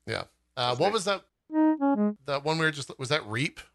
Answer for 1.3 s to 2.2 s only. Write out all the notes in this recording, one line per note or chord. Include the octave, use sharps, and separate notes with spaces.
D#4
C#4
G#3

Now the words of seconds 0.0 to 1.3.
Yeah. Uh, what was that?